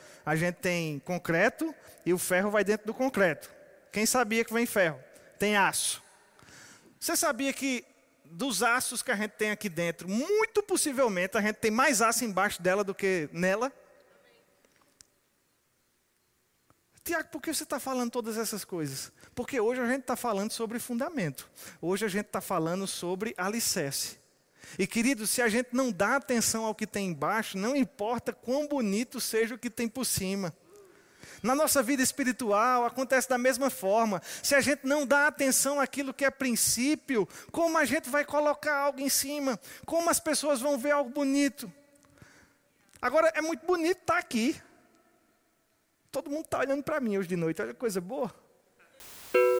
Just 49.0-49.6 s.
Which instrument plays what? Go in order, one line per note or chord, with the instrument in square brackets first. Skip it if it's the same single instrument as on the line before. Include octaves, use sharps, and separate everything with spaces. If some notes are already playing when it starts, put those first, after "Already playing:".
[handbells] F#4 B4